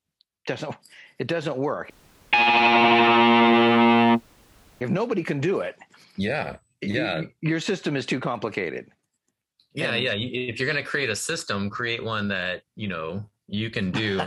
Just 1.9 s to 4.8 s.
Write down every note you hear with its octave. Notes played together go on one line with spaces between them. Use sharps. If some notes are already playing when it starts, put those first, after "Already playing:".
A#2 G#5